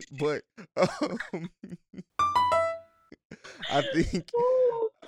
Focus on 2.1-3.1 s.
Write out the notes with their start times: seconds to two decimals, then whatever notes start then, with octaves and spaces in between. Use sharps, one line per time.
2.19 D6
2.36 B5
2.52 E5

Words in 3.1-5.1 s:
I think.